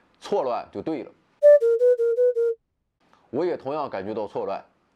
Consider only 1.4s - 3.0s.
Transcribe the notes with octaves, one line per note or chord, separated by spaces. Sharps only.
D5
A#4
B4
A#4
B4
A#4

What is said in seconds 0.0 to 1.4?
错乱就对了。